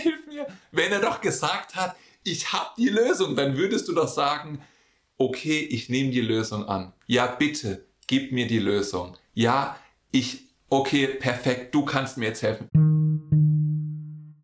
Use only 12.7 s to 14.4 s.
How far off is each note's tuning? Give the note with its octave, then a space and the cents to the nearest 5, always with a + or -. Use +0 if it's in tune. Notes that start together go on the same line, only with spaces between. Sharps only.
D#3 -10
D#3 -40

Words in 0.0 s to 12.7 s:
hilf mir? Wenn er doch gesagt hat, ich habe die Lösung, dann würdest du doch sagen, okay, ich nehme die Lösung an. Ja, bitte, gib mir die Lösung. Ja, ich okay, perfekt, du kannst mir jetzt helfen.